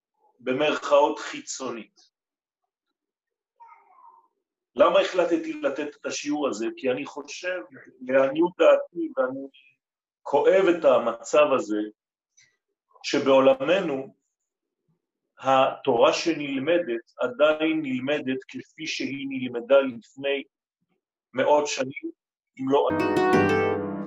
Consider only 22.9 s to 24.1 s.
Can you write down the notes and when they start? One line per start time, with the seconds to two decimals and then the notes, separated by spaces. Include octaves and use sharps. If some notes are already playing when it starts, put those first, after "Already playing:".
Already playing: G2 E3 G#3 B3 D4 D#4
23.00 F#4
23.16 F#4
23.33 G2 E3 G#3 B3 D4 G4
23.49 A4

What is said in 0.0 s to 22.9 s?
במרכאות חיצונית. למה החלטתי לתת את השיעור הזה? כי אני חושב, לעניות דעתי, ואני כואב את המצב הזה, שבעולמנו התורה שנלמדת עדיין נלמדת כפי שהיא נלמדה לפני מאות שנים, אם לא